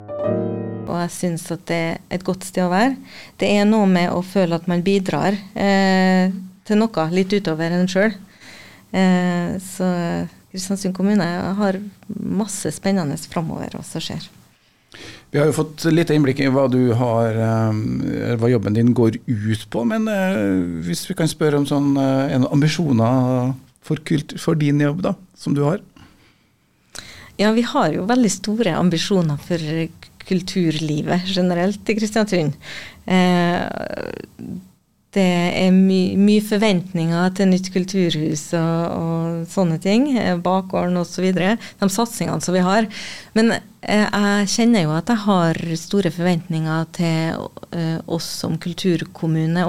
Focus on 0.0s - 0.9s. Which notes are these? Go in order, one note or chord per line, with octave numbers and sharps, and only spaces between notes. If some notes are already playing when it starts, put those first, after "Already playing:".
Already playing: G#2
D5
D5
A2 F#3 A#3 D#5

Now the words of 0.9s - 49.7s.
Og jeg syns at det er et godt sted å være. Det er noe med å føle at man bidrar eh, til noe litt utover en sjøl. Eh, så Kristiansund kommune har masse spennende framover også skjer. Vi har jo fått litt innblikk i hva, har, eh, hva jobben din går ut på. Men eh, hvis vi kan spørre om sånn, eh, ambisjoner for, kult, for din jobb, da, som du har? Ja, vi har jo veldig store ambisjoner for kulturlivet generelt i Kristiansund. Eh, det er my mye forventninger til nytt kulturhus og, og sånne ting. Bakgården osv. De satsingene som vi har. Men eh, jeg kjenner jo at jeg har store forventninger til eh, oss som kulturkommune